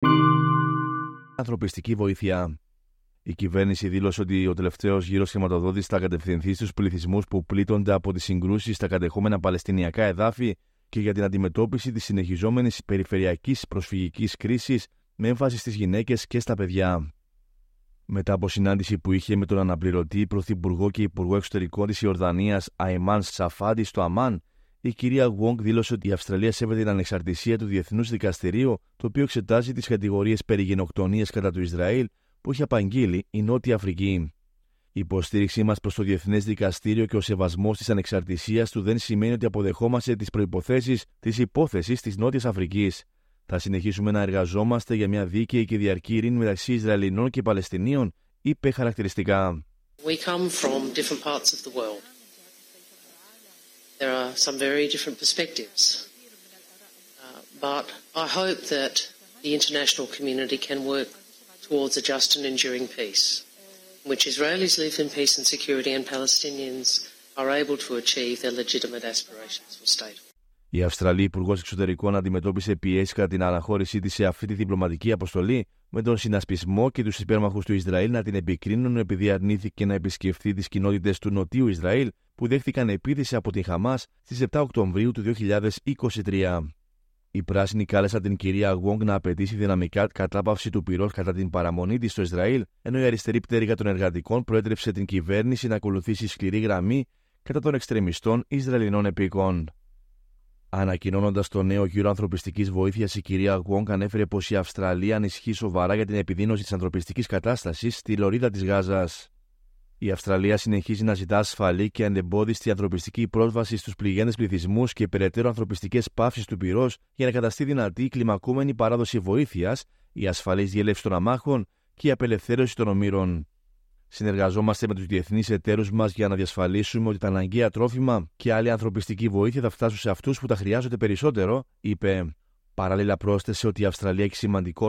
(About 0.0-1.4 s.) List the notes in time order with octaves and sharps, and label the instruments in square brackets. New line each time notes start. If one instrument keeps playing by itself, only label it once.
[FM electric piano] C3 D#3 C6 D6 F#6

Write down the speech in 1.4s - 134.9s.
ανθρωπιστική βοήθεια. Η κυβέρνηση δήλωσε ότι ο τελευταίος γύρος χρηματοδότησης θα κατευθυνθεί στους πληθυσμούς που πλήττονται από τις συγκρούσεις στα κατεχόμενα Παλαιστινιακά εδάφη και για την αντιμετώπιση της συνεχιζόμενης περιφερειακής προσφυγικής κρίσης με έμφαση στις γυναίκες και στα παιδιά. Μετά από συνάντηση που είχε με τον αναπληρωτή Πρωθυπουργό και Υπουργό Εξωτερικών της Ιορδανίας Αϊμάν Σαφάντη στο Αμάν, η κυρία Γουόγκ δήλωσε ότι η Αυστραλία σέβεται την ανεξαρτησία του Διεθνούς Δικαστηρίου, το οποίο εξετάζει τις κατηγορίες περί γενοκτονία κατά του Ισραήλ που έχει απαγγείλει η Νότια Αφρική. Η υποστήριξή μας προς το Διεθνές Δικαστήριο και ο σεβασμός της ανεξαρτησίας του δεν σημαίνει ότι αποδεχόμαστε τις προποθέσει της υπόθεσης της Νότιας Αφρικής. Θα συνεχίσουμε να εργαζόμαστε για μια δίκαιη και διαρκή ειρήνη μεταξύ Ισραηλινών και Παλαιστινίων, είπε χαρακτηριστικά. We come from different parts of the world. There are some very different perspectives. Uh, but I hope that the international community can work towards a just and enduring peace, in which Israelis live in peace and security and Palestinians are able to achieve their legitimate aspirations for statehood. Η Αυστραλή Υπουργός Εξωτερικών αντιμετώπισε πιέσεις κατά την αναχώρησή της σε αυτή τη διπλωματική αποστολή, με τον συνασπισμό και τους υπέρμαχους του Ισραήλ να την επικρίνουν επειδή αρνήθηκε να επισκεφθεί τις κοινότητες του Νοτιού Ισραήλ που δέχτηκαν επίθεση από την Χαμάς στις 7 Οκτωβρίου του 2023. Οι πράσινοι κάλεσαν την κυρία Γουόγκ να απαιτήσει δυναμικά κατάπαυση του πυρός κατά την παραμονή της στο Ισραήλ, ενώ η αριστερή πτέρυγα των εργατικών προέτρεψε την κυβέρνηση να ακολουθήσει σκληρή γραμμή κατά των εξτρεμιστών Ισραηλινών επίκων. Ανακοινώνοντας το νέο γύρο ανθρωπιστικής βοήθειας, η κυρία Γουόγκ ανέφερε πως η Αυστραλία ανησυχεί σοβαρά για την επιδείνωση της ανθρωπιστικής κατάστασης στη λωρίδα της Γάζας. Η Αυστραλία συνεχίζει να ζητά ασφαλή και ανεμπόδιστη ανθρωπιστική πρόσβαση στους πληγέντες πληθυσμούς και περαιτέρω ανθρωπιστικές παύσεις του πυρός για να καταστεί δυνατή η κλιμακούμενη παράδοση βοήθειας, η ασφαλής διέλευση των αμάχων και η απελευθέρωση των ομήρων. Συνεργαζόμαστε με τους διεθνείς εταίρους μας για να διασφαλίσουμε ότι τα αναγκαία τρόφιμα και άλλη ανθρωπιστική βοήθεια θα φτάσουν σε αυτούς που τα χρειάζονται περισσότερο, είπε. Παράλληλα, πρόσθεσε ότι η Αυστραλία έχει σημαντικό